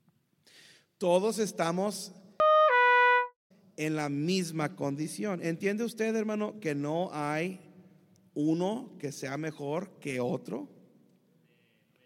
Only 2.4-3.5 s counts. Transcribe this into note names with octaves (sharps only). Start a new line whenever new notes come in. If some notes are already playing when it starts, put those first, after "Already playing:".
Already playing: D#5
B4